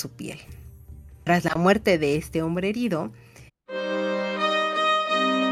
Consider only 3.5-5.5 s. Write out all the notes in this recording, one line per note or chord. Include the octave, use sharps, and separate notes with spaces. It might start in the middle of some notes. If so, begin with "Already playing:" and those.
G3 D#4 C5
D#5
D#5
G3 C4 D#4 D#5